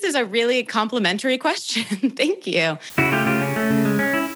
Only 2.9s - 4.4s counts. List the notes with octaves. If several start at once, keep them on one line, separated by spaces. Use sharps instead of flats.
C#3 E4 F#4
A3 F4 G4
C#3 F4 G4
C#4
A3
C#3
G#3
C#4
E4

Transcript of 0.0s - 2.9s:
is a really complimentary question. Thank you.